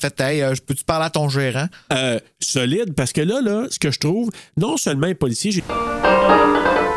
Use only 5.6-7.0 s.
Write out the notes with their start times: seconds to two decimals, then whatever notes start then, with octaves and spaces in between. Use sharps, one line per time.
5.69 A#3
5.87 D4
6.03 G3 A#4 C5
6.22 G3
6.29 G#4 A#4
6.38 D4
6.55 F4 B4
6.65 C5
6.72 D4
6.76 A4 B4